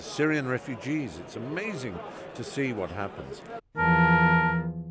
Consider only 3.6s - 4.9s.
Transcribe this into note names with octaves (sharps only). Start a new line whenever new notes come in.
E2 F3 A#4 A5